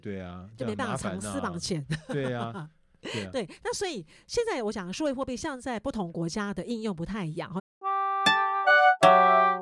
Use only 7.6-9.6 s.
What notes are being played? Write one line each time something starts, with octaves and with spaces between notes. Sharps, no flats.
G4
A5
D5 F#5
F#3 G4 E5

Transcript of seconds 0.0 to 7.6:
对啊，就没办法。藏私房钱， 对啊，对，那所以现在我讲数位货币，像在不同国家的应用不太一样好。